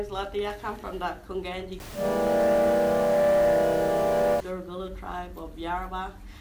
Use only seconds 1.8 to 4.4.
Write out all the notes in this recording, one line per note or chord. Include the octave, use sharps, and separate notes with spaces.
E3 G3 G#3 A#3 D5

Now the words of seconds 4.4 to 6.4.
Gurugulu tribe of Yarrabah.